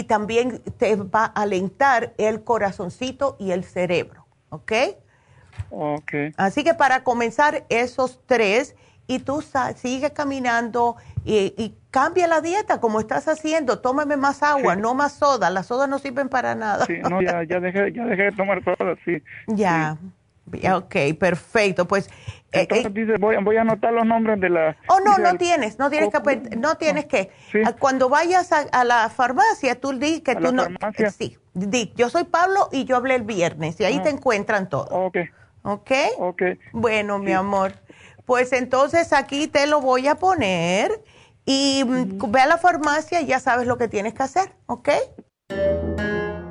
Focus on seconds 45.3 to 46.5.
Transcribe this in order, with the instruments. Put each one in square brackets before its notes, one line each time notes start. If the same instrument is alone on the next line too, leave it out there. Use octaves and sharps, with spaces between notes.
[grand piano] E2 [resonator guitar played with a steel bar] G3
[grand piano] E2
E2
[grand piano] E2 [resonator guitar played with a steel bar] G#3
[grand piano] F3